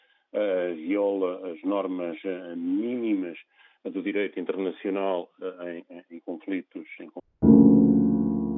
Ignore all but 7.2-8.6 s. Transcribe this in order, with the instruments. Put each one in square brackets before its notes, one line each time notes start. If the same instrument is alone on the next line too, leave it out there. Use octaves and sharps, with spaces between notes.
[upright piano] D2 C#3 F3 A#3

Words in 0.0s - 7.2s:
uh, viola as normas uh, mínimas do direito internacional eh, em, em conflitos, em,